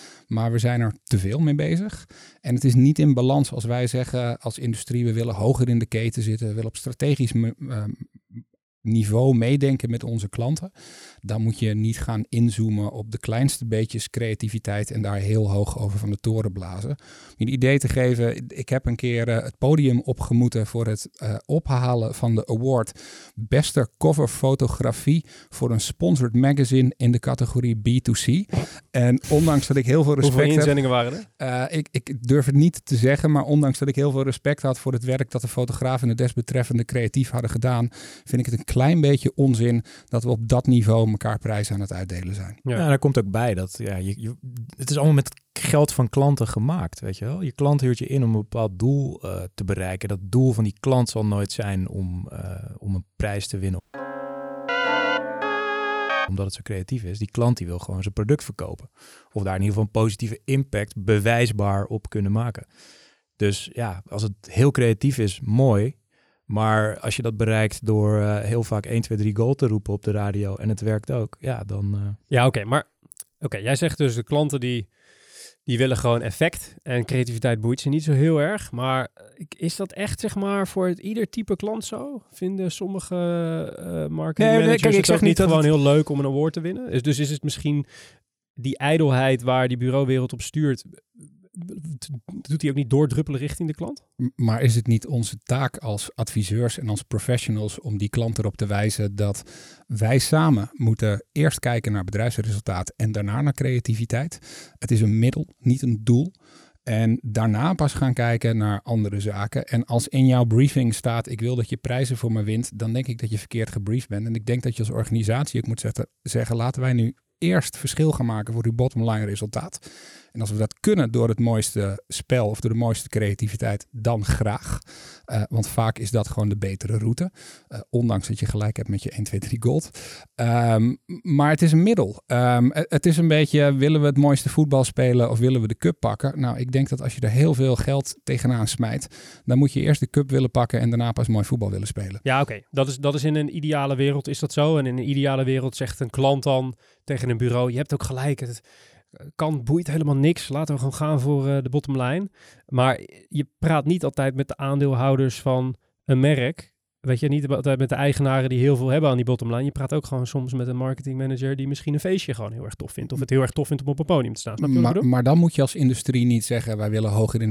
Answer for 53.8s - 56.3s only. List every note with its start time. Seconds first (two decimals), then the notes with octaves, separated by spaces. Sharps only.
53.94 C#3 C4
54.69 B4 F5
54.84 C3 A3 D4
55.42 C#4 G#4
56.09 C#5 D#5 G5